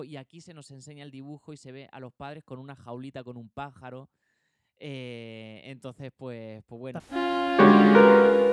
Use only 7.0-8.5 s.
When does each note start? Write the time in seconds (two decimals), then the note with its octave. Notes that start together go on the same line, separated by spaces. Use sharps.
7.11 C#4 F4
7.58 D3 G3 G#3 F#4 G4 C#5
7.95 A#4 B4